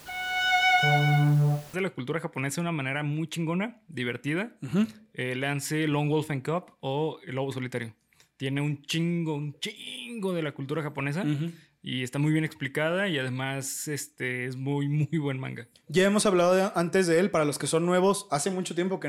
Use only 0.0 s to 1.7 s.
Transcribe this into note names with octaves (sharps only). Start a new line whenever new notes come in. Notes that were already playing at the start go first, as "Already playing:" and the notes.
F#5
D3